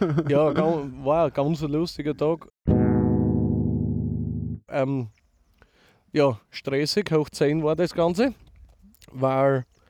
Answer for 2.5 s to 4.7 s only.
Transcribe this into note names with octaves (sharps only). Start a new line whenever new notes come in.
D#2 G#2 B2